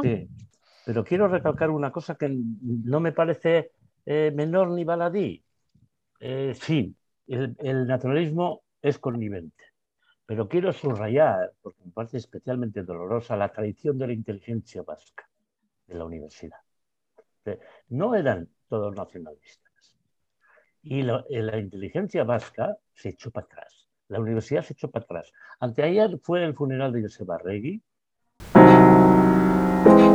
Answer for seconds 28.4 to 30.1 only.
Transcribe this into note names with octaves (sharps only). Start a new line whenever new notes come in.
C2 C3 D#3 F#3
E3 G#3 C4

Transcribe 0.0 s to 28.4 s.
Sí, pero quiero recalcar una cosa que no me parece eh, menor ni baladí. Eh, sí, el, el, naturalismo es connivente, pero quiero subrayar, porque me parece especialmente dolorosa, la tradición de la inteligencia vasca de la universidad. No eran todos nacionalistas y la, inteligencia vasca se echó para atrás. La universidad se echó para atrás. Anteayer fue el funeral de Josep Arregui,